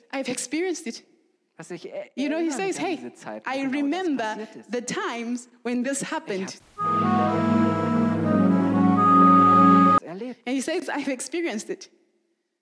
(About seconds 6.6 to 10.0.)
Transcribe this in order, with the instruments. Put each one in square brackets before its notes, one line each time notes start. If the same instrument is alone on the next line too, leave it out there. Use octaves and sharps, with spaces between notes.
[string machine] G#2 E3 A#3 [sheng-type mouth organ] G#4
[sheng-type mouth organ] F#4
D#4
E4
[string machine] G#2 F#3 C#4 [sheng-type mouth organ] D#4
[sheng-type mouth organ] E4
F#4
G#4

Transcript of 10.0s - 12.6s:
And he says, I've experienced it.